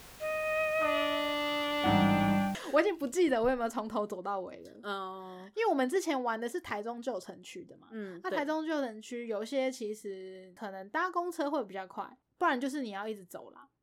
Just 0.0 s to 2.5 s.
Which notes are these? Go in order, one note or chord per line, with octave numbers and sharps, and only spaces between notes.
D#5
D4 D#6
A1 G#2 G3 F#5 G5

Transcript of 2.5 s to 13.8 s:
我已经不记得我有没有从头走到尾了。嗯因为我们之前玩的是台中旧城区的嘛，嗯，那台中旧城区有些其实可能搭公车会比较快，不然就是你要一直走啦。